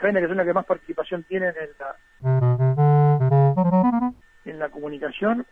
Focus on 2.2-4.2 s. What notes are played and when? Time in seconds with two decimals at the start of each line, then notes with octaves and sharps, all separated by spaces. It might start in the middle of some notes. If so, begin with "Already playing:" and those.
2.25 C3
2.41 B2
2.59 C3
2.77 D3
3.20 C3
3.31 C#3
3.57 F#3
3.64 F3
3.71 F#3
3.83 B3
3.92 A#3
4.00 B3